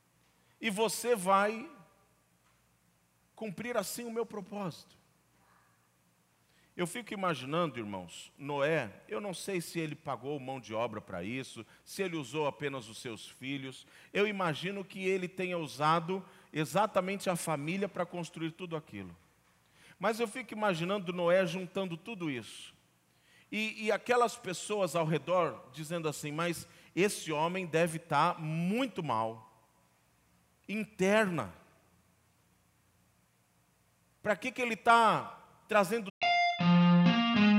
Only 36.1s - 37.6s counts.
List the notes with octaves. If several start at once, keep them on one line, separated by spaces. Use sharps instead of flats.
F5
F3
A#3
G#3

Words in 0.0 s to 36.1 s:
e você vai cumprir assim o meu propósito. Eu fico imaginando, irmãos, Noé, eu não sei se ele pagou mão de obra para isso, se ele usou apenas os seus filhos. Eu imagino que ele tenha usado exatamente a família para construir tudo aquilo. Mas eu fico imaginando Noé juntando tudo isso. E, e aquelas pessoas ao redor dizendo assim: Mas esse homem deve estar muito mal, interna. Para que, que ele está trazendo